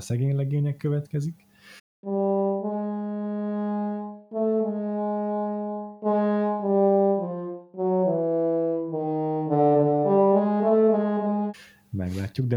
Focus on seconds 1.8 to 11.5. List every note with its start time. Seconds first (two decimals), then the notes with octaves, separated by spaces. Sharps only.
2.04 G3
2.62 G#3
4.33 A3
4.62 G#3
6.04 G#3
6.61 G3
7.18 F3
7.76 F#3
8.05 E3
8.90 D#3
9.48 D3
9.76 D3
10.05 G3
10.34 G#3
10.62 A3
10.90 G#3
11.19 G#3